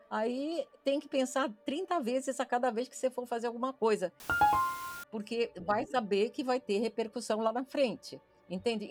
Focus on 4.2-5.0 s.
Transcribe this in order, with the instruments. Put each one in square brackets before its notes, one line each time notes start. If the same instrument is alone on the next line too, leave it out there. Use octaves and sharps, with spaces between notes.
[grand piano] F6
G#5
C6